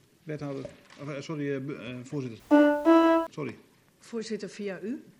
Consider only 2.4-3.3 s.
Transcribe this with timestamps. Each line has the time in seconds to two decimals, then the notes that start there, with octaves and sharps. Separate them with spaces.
2.51 D4
2.86 E4